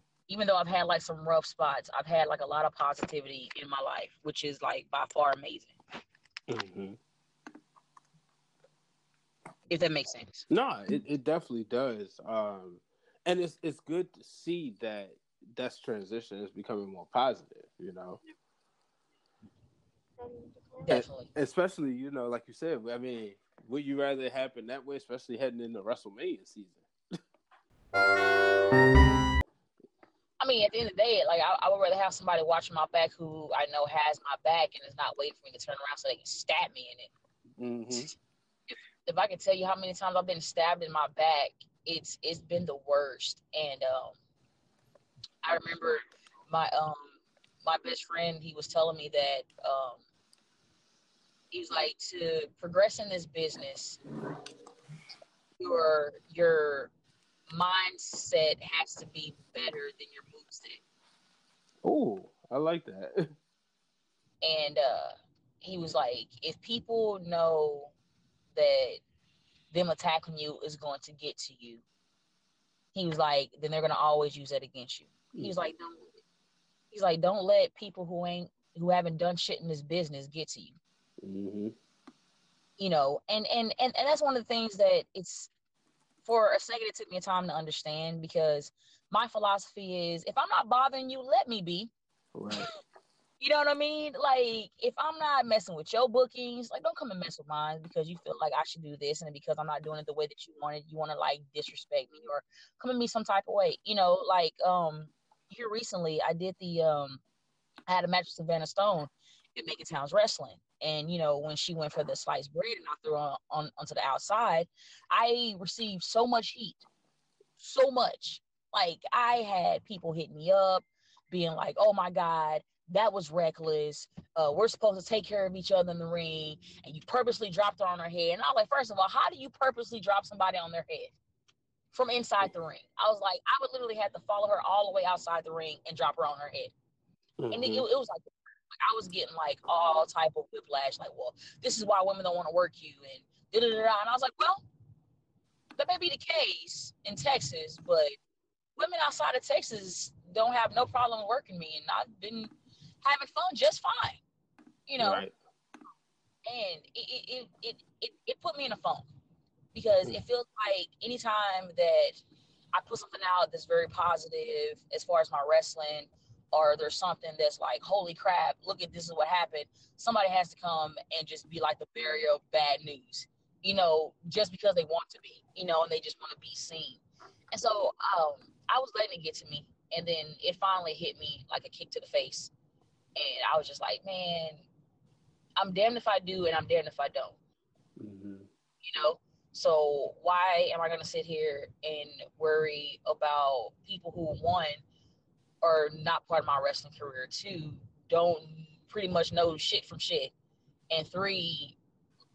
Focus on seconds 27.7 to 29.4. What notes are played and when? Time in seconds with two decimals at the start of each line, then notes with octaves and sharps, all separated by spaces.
27.94 G2 F5
28.16 F#4
28.72 C3 A#5
28.95 C#2 B5